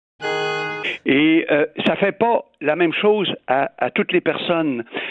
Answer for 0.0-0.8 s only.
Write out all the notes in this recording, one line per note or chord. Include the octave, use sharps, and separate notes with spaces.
D#3 G#4 F#6